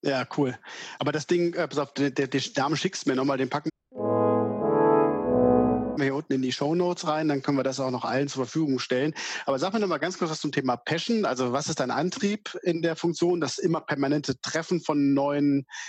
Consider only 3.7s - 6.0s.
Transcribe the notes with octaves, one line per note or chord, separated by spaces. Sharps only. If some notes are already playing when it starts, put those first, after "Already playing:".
A2 G#3 B3
E2 D3 A3 E4 G#4
B1 A2 G#3 B3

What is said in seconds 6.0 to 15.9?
wir hier unten in die Show Notes rein, dann können wir das auch noch allen zur Verfügung stellen. Aber sag mir nochmal ganz kurz was zum Thema Passion. Also was ist dein Antrieb in der Funktion? Das immer permanente Treffen von neuen,